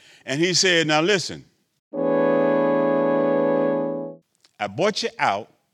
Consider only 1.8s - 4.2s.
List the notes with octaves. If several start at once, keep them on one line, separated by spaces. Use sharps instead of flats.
E3 A3 B3 D4 G#4 C#5